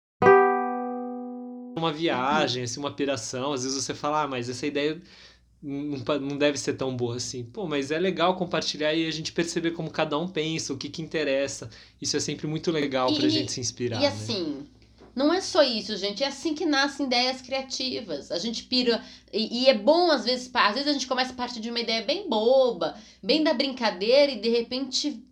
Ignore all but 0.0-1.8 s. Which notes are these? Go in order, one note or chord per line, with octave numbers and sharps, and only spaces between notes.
B3 G4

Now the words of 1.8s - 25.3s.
uma viagem, assim, uma piração. Às vezes você fala, ah, mas essa ideia não, não deve ser tão boa assim. Pô, mas é legal compartilhar e a gente perceber como cada um pensa, o que que interessa. Isso é sempre muito legal pra E- gente se inspirar, E né? assim, não é só isso, gente. É assim que nascem ideias criativas. A gente pira. E, e é bom, às vezes, às vezes a gente começa a partir de uma ideia bem boba, bem da brincadeira, e de repente,